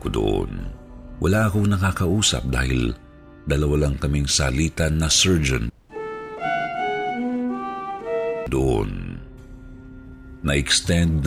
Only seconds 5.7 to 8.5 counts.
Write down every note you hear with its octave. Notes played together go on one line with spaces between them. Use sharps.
A4
F5 F#5
G#4 F#5
B3
G4
A#4 E5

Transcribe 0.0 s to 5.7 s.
ko doon. Wala akong nakakausap dahil dalawa lang kaming salitan na surgeon